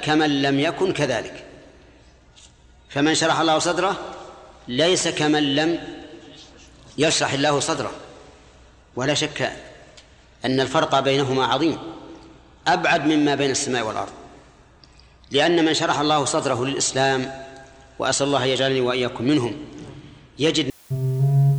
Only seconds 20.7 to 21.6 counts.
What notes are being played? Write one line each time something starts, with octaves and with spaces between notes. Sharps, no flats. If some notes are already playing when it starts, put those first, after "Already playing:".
C3
C#3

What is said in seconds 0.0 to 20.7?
كمن لم يكن كذلك. فمن شرح الله صدره ليس كمن لم يشرح الله صدره. ولا شك أن الفرق بينهما عظيم. أبعد مما بين السماء والأرض لأن من شرح الله صدره للإسلام وأسأل الله يجعلني وإياكم منهم يجد